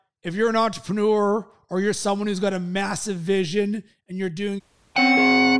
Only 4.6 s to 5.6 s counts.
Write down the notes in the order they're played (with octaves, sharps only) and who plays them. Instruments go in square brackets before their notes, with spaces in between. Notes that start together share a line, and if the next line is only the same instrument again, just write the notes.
[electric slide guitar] C4 C#4 G5 [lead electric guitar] F#5
[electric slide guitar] C4 G#4